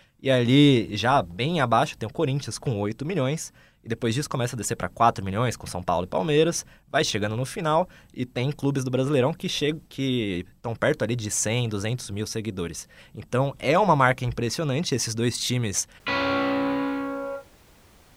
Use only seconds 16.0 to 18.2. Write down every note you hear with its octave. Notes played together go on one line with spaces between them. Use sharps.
C#4 B4